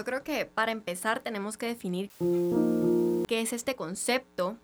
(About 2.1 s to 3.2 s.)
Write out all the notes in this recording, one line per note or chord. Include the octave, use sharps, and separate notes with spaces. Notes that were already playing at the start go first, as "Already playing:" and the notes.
F3
A#3 D#4
F3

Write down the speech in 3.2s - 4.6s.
qué es este concepto